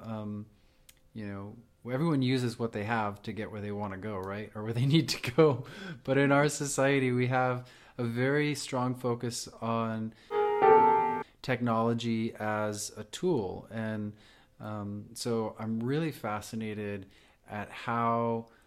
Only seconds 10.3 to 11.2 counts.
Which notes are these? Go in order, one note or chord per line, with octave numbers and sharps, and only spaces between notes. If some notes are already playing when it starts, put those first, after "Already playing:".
Already playing: G#4 A#4
G4 A4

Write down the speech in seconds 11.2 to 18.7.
technology as a tool. And um, so I'm really fascinated at how